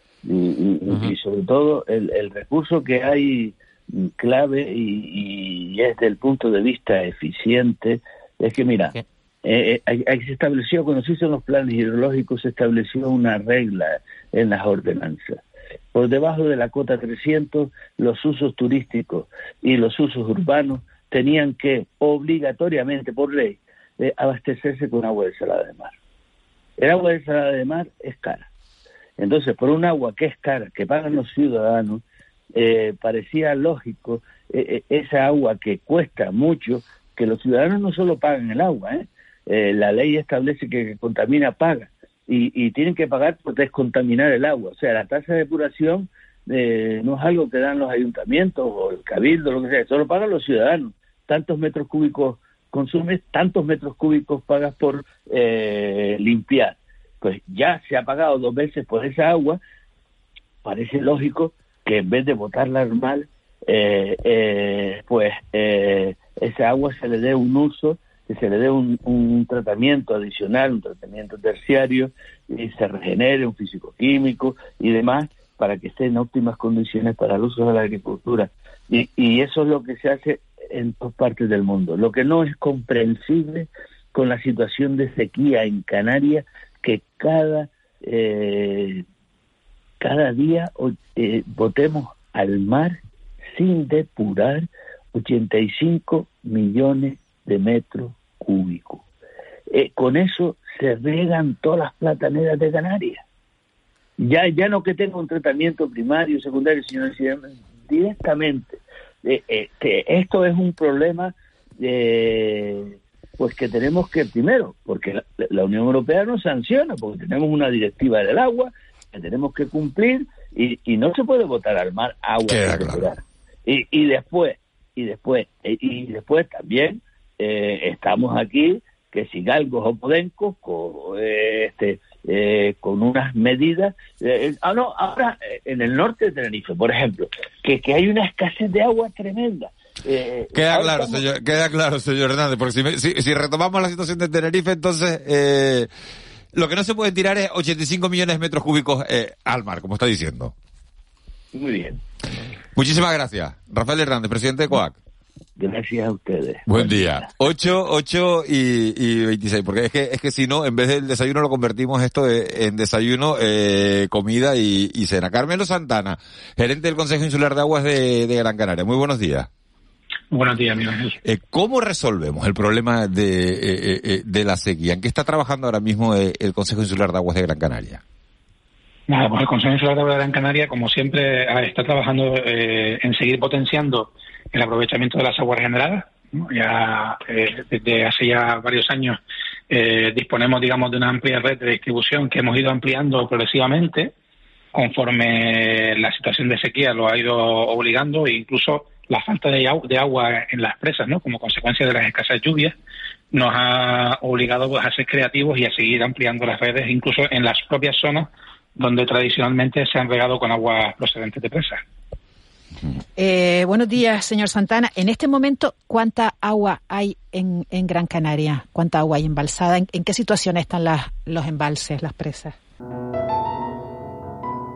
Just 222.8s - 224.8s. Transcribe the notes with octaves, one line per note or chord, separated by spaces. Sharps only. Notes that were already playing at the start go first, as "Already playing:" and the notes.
Already playing: C#2 B2
B2
C#2 E5
A5
C#2
A#5
B2 A#5
B2
C#2
C#2
B2 B5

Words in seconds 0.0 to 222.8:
y, sobre todo el, el, recurso que hay clave y, y, es desde el punto de vista eficiente, es que mira, eh, eh se estableció, cuando se hizo los planes hidrológicos, se estableció una regla en las ordenanzas. Por debajo de la cota 300, los usos turísticos y los usos urbanos tenían que obligatoriamente, por ley, eh, abastecerse con agua desalada de mar. El agua desalada de mar es cara. Entonces, por un agua que es cara, que pagan los ciudadanos, eh, parecía lógico esa agua que cuesta mucho, que los ciudadanos no solo pagan el agua, ¿eh? Eh, la ley establece que contamina paga y, tienen que pagar por descontaminar el agua. O sea, la tasa de depuración eh, no es algo que dan los ayuntamientos o el cabildo, lo que sea, solo pagan los ciudadanos. Tantos metros cúbicos consumes, tantos metros cúbicos pagas por eh, limpiar. Pues ya se ha pagado dos veces por esa agua, parece lógico que en vez de botarla mal, pues esa agua se le dé un uso que se le dé un, tratamiento adicional, un tratamiento terciario, y se regenere un físico-químico y demás para que esté en óptimas condiciones para el uso de la agricultura. Y, y eso es lo que se hace en todas partes del mundo. Lo que no es comprensible con la situación de sequía en Canarias, que cada, eh, cada día eh, botemos al mar sin depurar 85 millones de metros cúbicos. Eh, con eso se regan todas las plataneras de Canarias. Ya, ya no que tenga un tratamiento primario, secundario, sino directamente. Eh, eh, que esto es un problema pues que tenemos que, primero, porque la, Unión Europea nos sanciona, porque tenemos una directiva del agua que tenemos que cumplir y, y no se puede botar al mar agua. Y, y después, y después, y después también eh, estamos aquí, que si Galgos o Podencos, con, este, eh, con unas medidas. Eh, ah, no, ahora en el norte de Tenerife, por ejemplo, que, que hay una escasez de agua tremenda. queda claro, señor, queda claro, señor Hernández, porque si, si, retomamos la situación de Tenerife, entonces lo que no se puede tirar es 85 millones de metros cúbicos al mar, como está diciendo. Muy bien. Muchísimas gracias. Rafael Hernández, presidente de COAC. Gracias a ustedes. Buen día. 8, 8 y, y 26, porque es que, es que si no, en vez del desayuno lo convertimos esto en desayuno, eh, comida y, cena. Carmelo Santana, gerente del Consejo Insular de Aguas de, Gran Canaria. Muy buenos días. Buenos días, amigo eh, ¿Cómo resolvemos el problema de, eh, eh, de la sequía? ¿En qué está trabajando ahora mismo el Consejo Insular de Aguas de Gran Canaria? Nada, pues el Consejo Insular de Aguas de Gran Canaria, como siempre, está trabajando en seguir potenciando el aprovechamiento de las aguas regeneradas. Ya eh, desde hace ya varios años eh, disponemos, digamos, de una amplia red de distribución que hemos ido ampliando progresivamente conforme la situación de sequía lo ha ido obligando e incluso la falta de, de agua en las presas, ¿no? Como consecuencia de las escasas lluvias, nos ha obligado pues, a ser creativos y a seguir ampliando las redes, incluso en las propias zonas donde tradicionalmente se han regado con aguas procedentes de presas. Eh, buenos días, señor Santana. En este momento, ¿cuánta agua hay en, Gran Canaria? ¿Cuánta agua hay embalsada? ¿En, qué situación están las, los embalses, las presas?